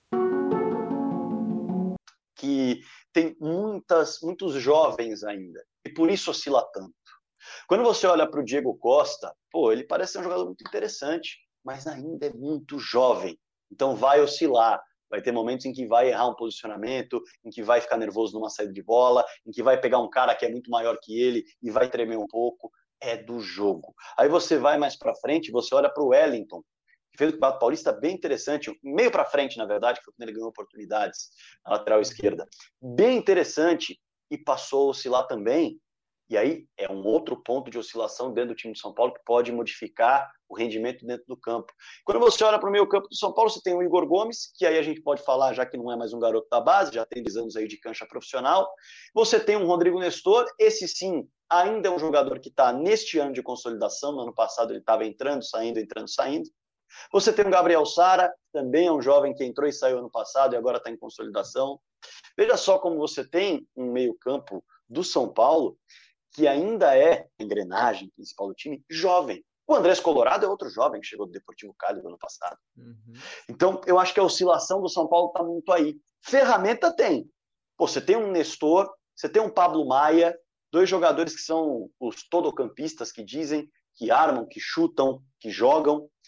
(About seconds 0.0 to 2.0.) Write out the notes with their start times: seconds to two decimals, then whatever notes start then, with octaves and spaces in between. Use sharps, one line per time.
0.12 A#3 F#4
0.32 C#4
0.51 F3 A4
0.71 A#3
0.91 C#4
1.11 F3
1.31 A3
1.50 F3
1.69 F#3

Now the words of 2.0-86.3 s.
que tem muitas, muitos jovens ainda, e por isso oscila tanto. Quando você olha para o Diego Costa, pô, ele parece ser um jogador muito interessante, mas ainda é muito jovem. Então vai oscilar. Vai ter momentos em que vai errar um posicionamento, em que vai ficar nervoso numa saída de bola, em que vai pegar um cara que é muito maior que ele e vai tremer um pouco. É do jogo. Aí você vai mais para frente, você olha para o Wellington, que fez o Campeonato Paulista bem interessante, meio para frente, na verdade, que foi quando ele ganhou oportunidades na lateral esquerda. Bem interessante e passou a oscilar também e aí é um outro ponto de oscilação dentro do time de São Paulo que pode modificar o rendimento dentro do campo. Quando você olha para o meio campo do São Paulo, você tem o Igor Gomes, que aí a gente pode falar, já que não é mais um garoto da base, já tem 10 anos aí de cancha profissional. Você tem um Rodrigo Nestor, esse sim ainda é um jogador que está neste ano de consolidação, no ano passado ele estava entrando, saindo, entrando, saindo. Você tem o Gabriel Sara, também é um jovem que entrou e saiu ano passado e agora está em consolidação. Veja só como você tem um meio campo do São Paulo que ainda é a engrenagem principal do time, jovem. O Andrés Colorado é outro jovem que chegou do Deportivo Cali no ano passado. Uhum. Então, eu acho que a oscilação do São Paulo está muito aí. Ferramenta tem. Pô, você tem um Nestor, você tem um Pablo Maia, dois jogadores que são os todocampistas que dizem que armam, que chutam, que jogam.